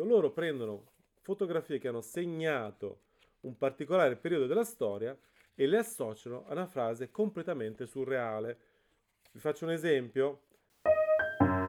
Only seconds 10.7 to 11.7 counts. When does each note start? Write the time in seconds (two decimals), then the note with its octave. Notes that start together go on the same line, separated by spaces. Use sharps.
10.86 D#5
11.19 G6
11.40 F#2